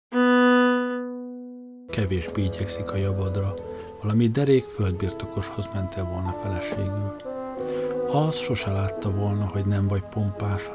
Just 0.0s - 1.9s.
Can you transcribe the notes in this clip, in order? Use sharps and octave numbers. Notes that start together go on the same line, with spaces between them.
B3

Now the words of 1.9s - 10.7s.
kevésbé igyekszik a javadra, valami derék földbirtokoshoz mentél volna feleségül. Az sose látta volna, hogy nem vagy pompás,